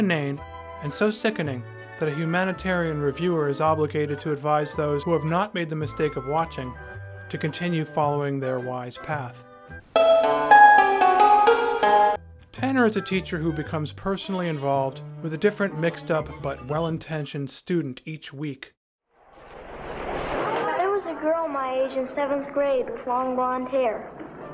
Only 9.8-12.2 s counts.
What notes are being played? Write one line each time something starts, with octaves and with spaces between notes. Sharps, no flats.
E5
D3
G#5
G4
F#4
G#4
A#4
G#3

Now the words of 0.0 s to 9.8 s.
inane, and so sickening that a humanitarian reviewer is obligated to advise those who have not made the mistake of watching to continue following their wise path.